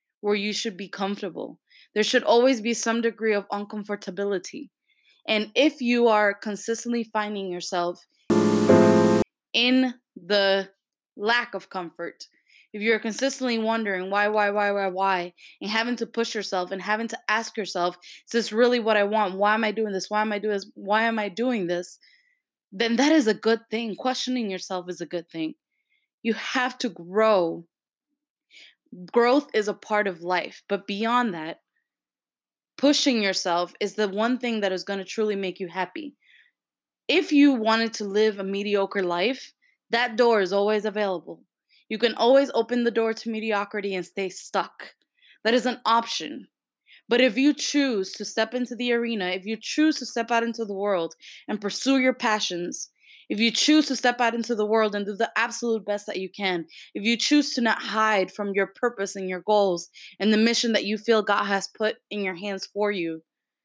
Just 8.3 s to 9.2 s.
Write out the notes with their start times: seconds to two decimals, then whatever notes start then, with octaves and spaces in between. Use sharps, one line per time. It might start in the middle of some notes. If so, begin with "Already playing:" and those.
Already playing: A2 F3 G#3 D4 F4
8.68 A2 F3 G#3 C4 E4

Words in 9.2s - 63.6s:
in the lack of comfort, if you're consistently wondering why, why, why, why, why, and having to push yourself and having to ask yourself, is this really what I want? Why am I doing this? Why am I doing this? Why am I doing this? Then that is a good thing. Questioning yourself is a good thing. You have to grow. Growth is a part of life, but beyond that, pushing yourself is the one thing that is going to truly make you happy. If you wanted to live a mediocre life, that door is always available. You can always open the door to mediocrity and stay stuck. That is an option. But if you choose to step into the arena, if you choose to step out into the world and pursue your passions, if you choose to step out into the world and do the absolute best that you can, if you choose to not hide from your purpose and your goals and the mission that you feel God has put in your hands for you,